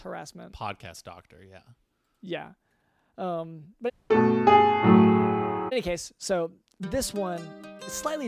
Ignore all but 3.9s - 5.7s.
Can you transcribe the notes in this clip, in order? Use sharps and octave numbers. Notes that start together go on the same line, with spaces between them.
B2 A3 A4
G#4
A2 F#3 A3